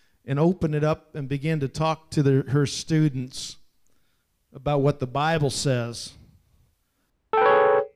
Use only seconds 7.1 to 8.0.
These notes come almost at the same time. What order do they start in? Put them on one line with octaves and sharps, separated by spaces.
A4 G5 B4 C#5 G#4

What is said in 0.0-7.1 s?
and open it up and begin to talk to the, her students about what the Bible says,